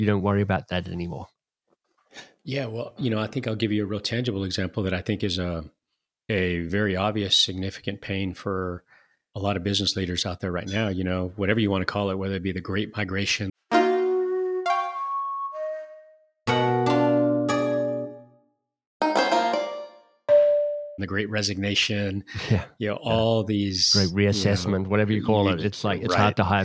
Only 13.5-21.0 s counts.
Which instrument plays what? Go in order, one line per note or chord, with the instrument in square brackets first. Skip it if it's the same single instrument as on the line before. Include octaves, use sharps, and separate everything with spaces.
[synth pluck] A#3 D#4 F4 [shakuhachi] F#4
[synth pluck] F5 G5 [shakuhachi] C#6
[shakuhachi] C#6
D#5
[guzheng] B2 A#4 F#5
D4 F4
G#4 D5
[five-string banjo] D#4
B3 C#4 C5
F3 A#3 F4
D5
[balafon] D5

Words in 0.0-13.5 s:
don't worry about that anymore? Yeah, well, you know, I think I'll give you a real tangible example that I think is a a very obvious, significant pain for a lot of business leaders out there right now, you know, whatever you want to call it, whether it be the great migration,